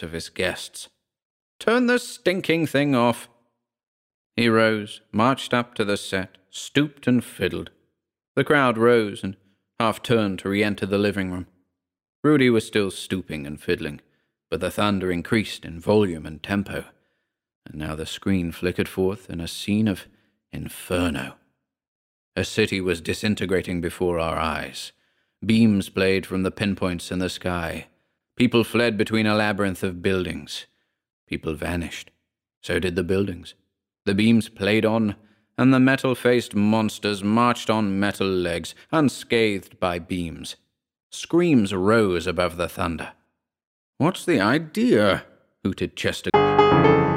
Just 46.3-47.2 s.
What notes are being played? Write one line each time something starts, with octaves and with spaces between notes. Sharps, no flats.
G1 G#4
G#4
F2 C#3 E3
A4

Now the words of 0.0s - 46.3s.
of his guests. Turn the stinking thing off. He rose, marched up to the set, stooped and fiddled. The crowd rose and half turned to re enter the living room. Rudy was still stooping and fiddling, but the thunder increased in volume and tempo, and now the screen flickered forth in a scene of inferno. A city was disintegrating before our eyes. Beams played from the pinpoints in the sky. People fled between a labyrinth of buildings. People vanished. So did the buildings. The beams played on, and the metal faced monsters marched on metal legs, unscathed by beams. Screams rose above the thunder. What's the idea? hooted Chester